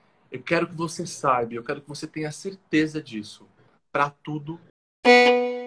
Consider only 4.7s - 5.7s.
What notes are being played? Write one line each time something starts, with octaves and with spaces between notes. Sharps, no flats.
B3